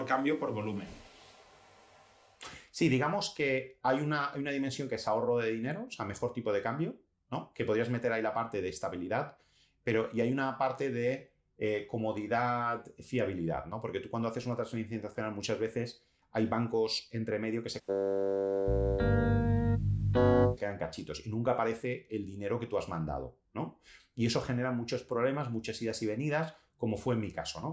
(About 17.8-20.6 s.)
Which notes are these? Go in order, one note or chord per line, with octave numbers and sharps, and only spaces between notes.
G2
A#1
G1 G#2 A#3
B2 B3 C#4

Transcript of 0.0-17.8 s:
cambio por volumen. Sí, digamos que hay una, una dimensión que es ahorro de dinero, o sea, mejor tipo de cambio, ¿no? Que podrías meter ahí la parte de estabilidad, pero y hay una parte de eh, comodidad, fiabilidad, ¿no? Porque tú cuando haces una transferencia internacional muchas veces hay bancos entre medio que se